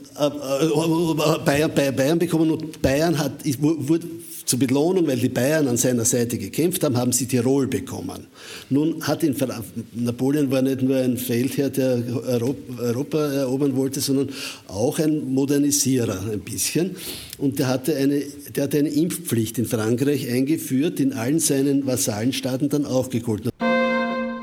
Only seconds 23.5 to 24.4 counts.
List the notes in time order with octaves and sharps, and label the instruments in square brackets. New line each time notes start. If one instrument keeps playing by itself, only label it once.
[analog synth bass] A#3 [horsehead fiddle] C5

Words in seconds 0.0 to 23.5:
äh, Bayern, Bayern bekommen und Bayern hat, zur Belohnung, weil die Bayern an seiner Seite gekämpft haben, haben sie Tirol bekommen. Nun hat ihn, Napoleon war nicht nur ein Feldherr, der Europa, Europa erobern wollte, sondern auch ein Modernisierer ein bisschen. Und der hatte, eine, der hatte eine Impfpflicht in Frankreich eingeführt, die in allen seinen Vasallenstaaten dann auch gegolten